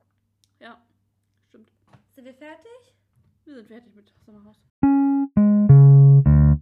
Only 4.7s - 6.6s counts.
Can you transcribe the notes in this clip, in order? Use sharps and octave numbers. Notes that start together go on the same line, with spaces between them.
C#4
G#3
C#3
D2